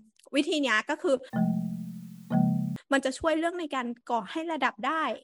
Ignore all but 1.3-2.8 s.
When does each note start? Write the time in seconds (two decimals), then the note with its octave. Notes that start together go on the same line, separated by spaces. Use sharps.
1.33 C3 F3 G#3 A3
2.30 C#3 F3 G#3 A#3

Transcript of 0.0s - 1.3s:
วิธีเนี้ยก็คือ